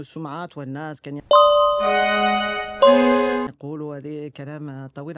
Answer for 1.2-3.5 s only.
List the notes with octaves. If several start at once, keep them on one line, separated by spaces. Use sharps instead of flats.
D5 C6 D#6
G#3 D#5 F#5
B3 G#4 C5 C#5 C6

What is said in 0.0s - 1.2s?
السمعات والناس كانوا